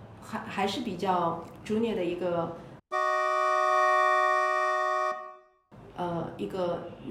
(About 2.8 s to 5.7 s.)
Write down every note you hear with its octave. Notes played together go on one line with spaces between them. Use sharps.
F#4 D#5 D6